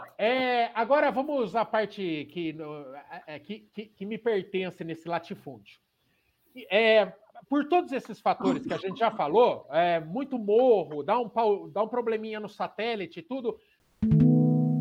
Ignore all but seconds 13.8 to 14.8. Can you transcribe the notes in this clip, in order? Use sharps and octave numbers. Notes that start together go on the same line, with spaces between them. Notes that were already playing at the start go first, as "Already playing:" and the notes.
A3
D#3
B3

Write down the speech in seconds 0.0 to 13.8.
é, agora vamos à parte que, é, que, que, que, me pertence nesse latifúndio. É, por todos esses fatores que a gente já falou, é, muito morro, dá um, dá um probleminha no satélite e tudo,